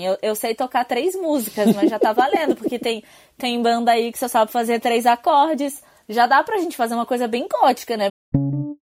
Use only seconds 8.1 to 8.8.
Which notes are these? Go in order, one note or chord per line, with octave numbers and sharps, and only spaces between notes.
C#3 C#4
D4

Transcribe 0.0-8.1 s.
Eu, eu sei tocar três músicas, mas já tá valendo, porque tem, tem banda aí que só sabe fazer três acordes. Já dá pra gente fazer uma coisa bem gótica, né?